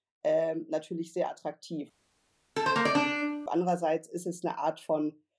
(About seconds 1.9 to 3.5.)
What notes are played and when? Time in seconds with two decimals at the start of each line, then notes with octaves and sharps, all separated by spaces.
2.56 A4
2.66 C5
2.76 A#3
2.85 D5
2.95 D4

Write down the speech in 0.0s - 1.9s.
äh, natürlich sehr attraktiv.